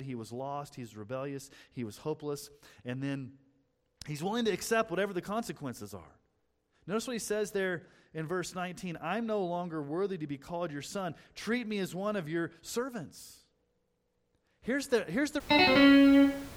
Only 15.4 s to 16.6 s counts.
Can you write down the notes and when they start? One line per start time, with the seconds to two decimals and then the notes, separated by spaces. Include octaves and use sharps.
15.50 D4
15.59 F#4
15.67 C4
15.75 C#4